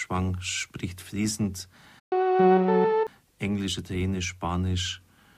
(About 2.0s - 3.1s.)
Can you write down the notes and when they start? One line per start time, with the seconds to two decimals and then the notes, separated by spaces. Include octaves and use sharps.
2.12 F#4
2.39 F#3
2.68 A4